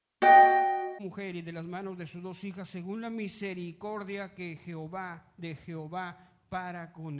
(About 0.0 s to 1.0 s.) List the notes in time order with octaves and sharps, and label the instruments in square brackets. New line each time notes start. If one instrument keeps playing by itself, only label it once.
[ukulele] F#4 D#5 G5